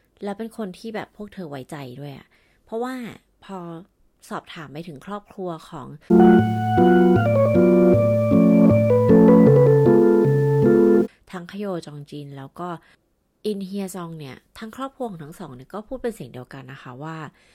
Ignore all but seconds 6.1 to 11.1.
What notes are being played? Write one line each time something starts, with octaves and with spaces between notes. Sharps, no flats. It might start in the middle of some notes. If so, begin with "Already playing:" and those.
Already playing: F#3 A3 F4
F#5
A2
F#3 B3 F4
A2 F5
D5
C#5
D5
F#3 B3 F4
A2
F3 A3 C#4
A2 D5
B4
F3 A3 C#4 A4
B4
C#3 A4
B4
A4
G#3 B3 F4
C#3
G#3 B3 F4